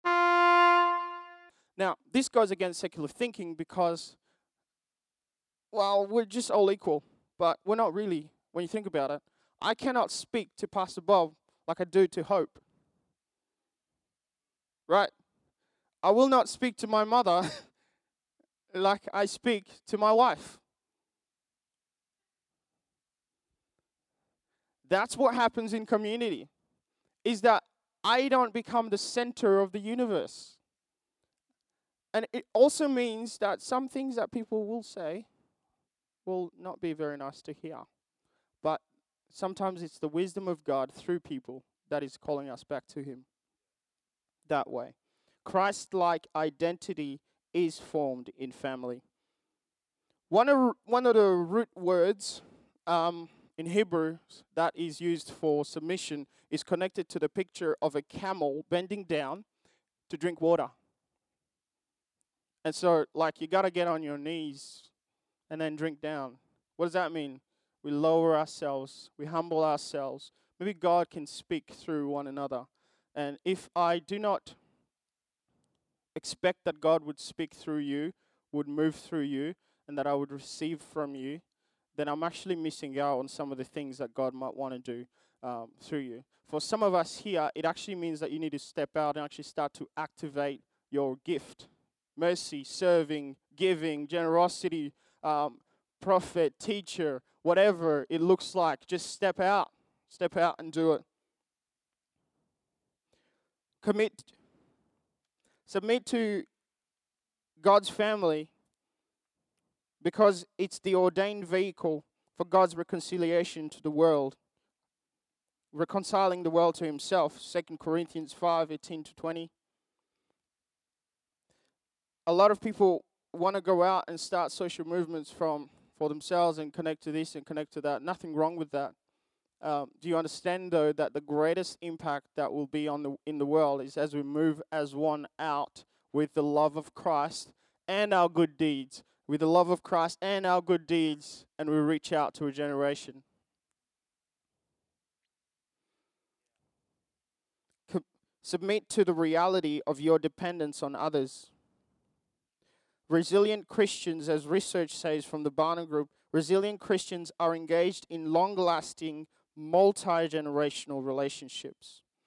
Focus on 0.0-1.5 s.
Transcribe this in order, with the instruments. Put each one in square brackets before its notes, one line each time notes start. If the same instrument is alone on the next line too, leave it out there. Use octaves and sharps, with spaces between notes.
[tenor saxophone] F4